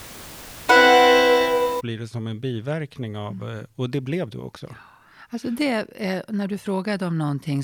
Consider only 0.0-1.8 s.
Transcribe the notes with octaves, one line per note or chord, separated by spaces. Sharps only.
C4 E4 B4 F#5 B5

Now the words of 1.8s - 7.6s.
bli det som en biverkning av, eh, och det blev du också. Alltså det, eh, när du frågade om någonting